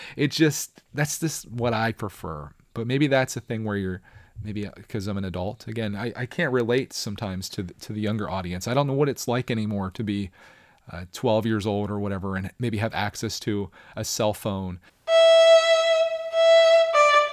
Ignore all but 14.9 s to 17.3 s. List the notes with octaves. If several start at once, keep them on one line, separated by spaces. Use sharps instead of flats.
E5
E5
D5